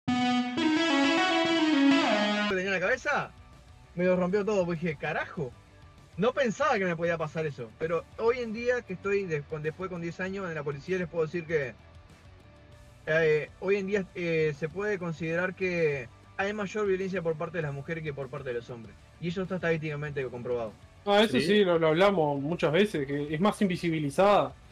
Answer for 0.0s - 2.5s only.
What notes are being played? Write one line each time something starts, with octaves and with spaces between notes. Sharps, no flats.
B3
E4
D#4
E4
C#4
E4
F#4
E4
E4
D#4
C#4
E4
G#3